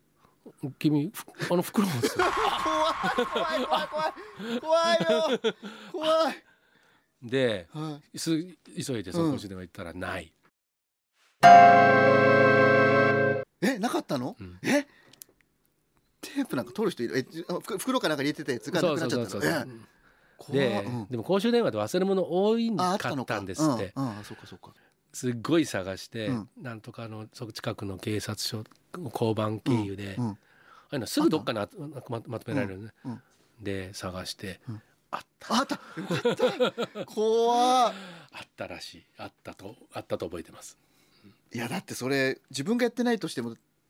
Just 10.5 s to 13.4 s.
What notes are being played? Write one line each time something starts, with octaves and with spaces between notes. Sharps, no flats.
A2 C#3 G3 C4 C5 C#5 E5 F5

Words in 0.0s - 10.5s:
君ふあの袋持つ 怖い怖い怖い怖い怖いよ怖い。で、はす急いでその公衆電話行ったらない、